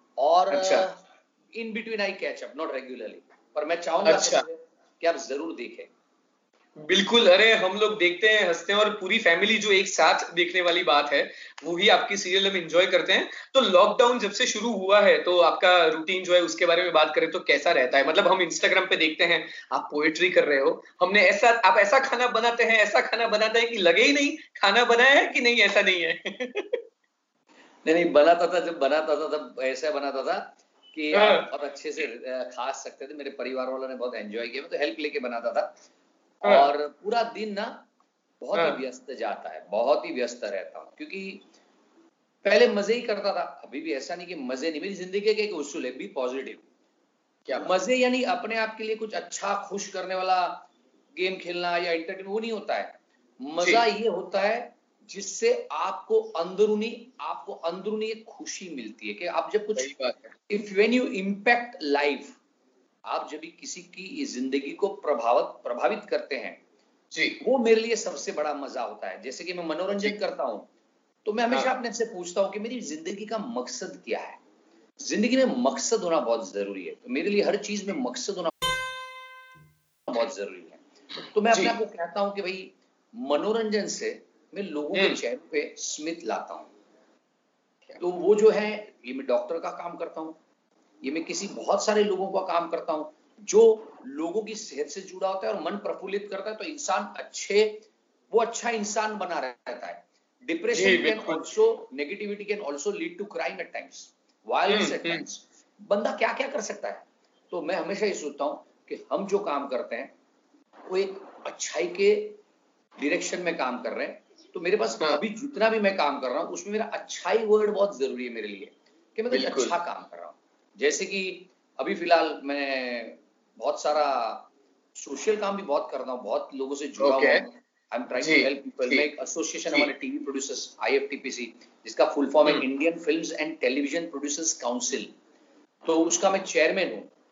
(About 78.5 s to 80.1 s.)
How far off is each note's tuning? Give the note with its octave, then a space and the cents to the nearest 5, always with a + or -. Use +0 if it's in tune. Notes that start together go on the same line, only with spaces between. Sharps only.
C5 -20 C6 -30